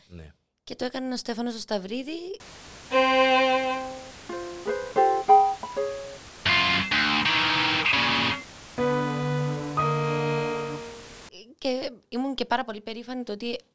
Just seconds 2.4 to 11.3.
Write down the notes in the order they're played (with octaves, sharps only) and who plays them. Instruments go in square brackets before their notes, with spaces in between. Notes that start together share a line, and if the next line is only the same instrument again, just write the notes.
[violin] C4 C5
[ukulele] F4 C5
G#4 B4 C5
F4 G4 A4 C5
G#4 G5 B5
B5
G#4 C#5
[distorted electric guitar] F#2 F4
D2
D#3 E3
A#2 C#3
[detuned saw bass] D3 [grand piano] B3 [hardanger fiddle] B4
[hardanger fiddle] A#3 D#5 [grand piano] D#6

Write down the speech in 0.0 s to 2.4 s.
ναι. Και το έκανε ο Στέφανος ο Σταυρίδη